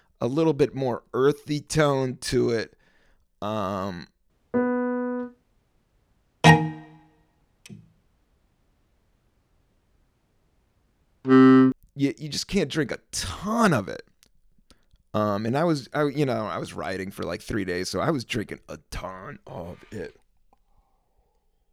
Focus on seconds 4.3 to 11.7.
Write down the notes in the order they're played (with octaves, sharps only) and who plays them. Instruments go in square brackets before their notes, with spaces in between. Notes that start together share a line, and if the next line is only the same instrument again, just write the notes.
[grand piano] B3
[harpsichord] D#3 A#3 G5 G#5 A#5
[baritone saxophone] C3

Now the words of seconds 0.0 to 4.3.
a little bit more earthy tone to it. Um,